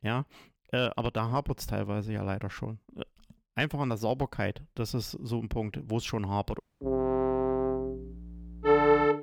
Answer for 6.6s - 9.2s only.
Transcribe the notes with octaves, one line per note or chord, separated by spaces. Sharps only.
A#1 C3
D3 A4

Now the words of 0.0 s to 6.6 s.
Ja, äh, aber da hapert es teilweise ja leider schon. Einfach an der Sauberkeit, das ist so ein Punkt, wo es schon hapert.